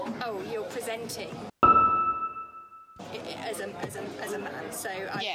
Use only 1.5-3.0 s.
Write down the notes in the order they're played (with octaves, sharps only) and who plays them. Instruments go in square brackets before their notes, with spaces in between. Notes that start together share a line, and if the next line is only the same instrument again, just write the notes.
[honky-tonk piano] E6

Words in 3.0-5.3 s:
as a as a, as a man, so I Yeah.